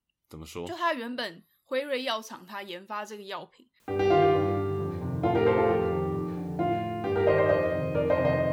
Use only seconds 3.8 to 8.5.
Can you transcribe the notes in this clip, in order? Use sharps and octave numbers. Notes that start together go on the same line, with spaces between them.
G2 G4
G4
D#3 F4
G4
G2
D3
F2
C3 D#3
A2 F4 A4
G4 A#4
A4 C5
F4 A4
F2 G4
D#3
F2
D3
A2 F4
G2 G4
G4 A#4
D#3 C5 D#5
C5 D#5
F2 C5 D#5
C3 D#3
F2 A#4 D5
C5 D#5
C3 D#3
C5 D#5